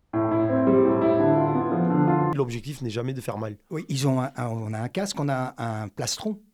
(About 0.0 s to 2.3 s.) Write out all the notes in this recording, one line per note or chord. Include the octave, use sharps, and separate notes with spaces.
A2
E4
C4
G3
A2
E4
D3
F4
B3
F3
D3
F4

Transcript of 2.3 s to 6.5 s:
L'objectif n'est jamais de faire mal. Oui, ils ont un, un- on a un casque, on a un plastron.